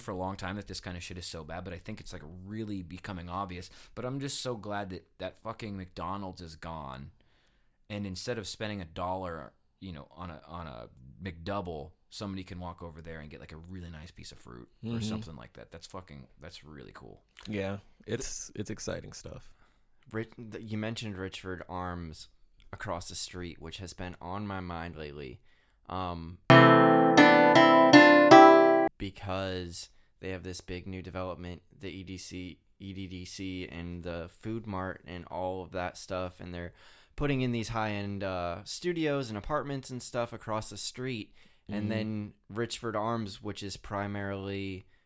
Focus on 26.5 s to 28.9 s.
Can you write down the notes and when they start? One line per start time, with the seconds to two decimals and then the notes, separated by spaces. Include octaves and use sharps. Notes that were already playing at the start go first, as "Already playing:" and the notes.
Already playing: C3 E3 A3 C4
27.17 B3 D4
27.55 C4 E4
27.93 D4 F4
28.31 E4 G4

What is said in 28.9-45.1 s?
because they have this big new development, the EDC, EDDC, and the Food Mart, and all of that stuff, and they're putting in these high end uh, studios and apartments and stuff across the street, and then Richford Arms, which is primarily